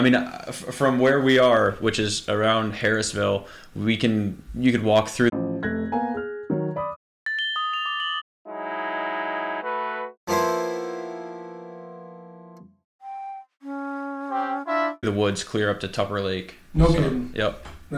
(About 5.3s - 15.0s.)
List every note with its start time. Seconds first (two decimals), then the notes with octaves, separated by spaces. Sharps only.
5.32 A1 F3
5.63 F1 A3 F#6 G#6 A#6
5.92 A#3 B3 F5 G#5 A#5
6.14 G#4 F6
6.50 D#3 F#3 C#5
6.76 D5 B5 D6 D#6
7.26 A6
7.39 G7
7.56 D#6
7.73 F7
7.86 D6
8.00 F#7
8.47 F#3 G#3 D#4 E4
9.62 A3 F#4 B4
10.28 F3 A#3 B3 E4 C5
13.01 G5
13.62 C#4
14.31 C4 G4
14.66 D4 E4 F4 E5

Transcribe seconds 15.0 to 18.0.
the woods clear up to Tupper Lake. No So, kidding. Yep. I